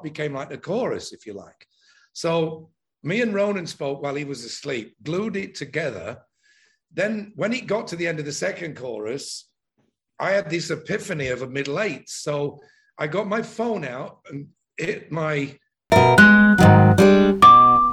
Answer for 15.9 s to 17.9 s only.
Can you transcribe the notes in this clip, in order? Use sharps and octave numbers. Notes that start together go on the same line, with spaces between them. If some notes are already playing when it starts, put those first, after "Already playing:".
B2 A#4 E5
G#3 F#6
G#2 D#3 F#3
G3 G#3 D4
B2 D6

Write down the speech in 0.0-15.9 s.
became like the chorus, if you like. So me and Ronan spoke while he was asleep, glued it together. Then when it got to the end of the second chorus, I had this epiphany of a middle eight. So I got my phone out and hit my